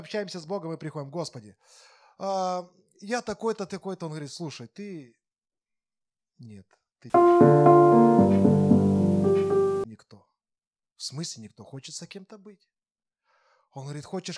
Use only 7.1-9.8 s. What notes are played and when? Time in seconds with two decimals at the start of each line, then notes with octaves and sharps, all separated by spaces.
7.14 F4
7.40 D3
7.66 F4
7.92 A#3
8.18 G2
8.44 D3
8.71 G2
8.98 F3
9.24 G4
9.50 G4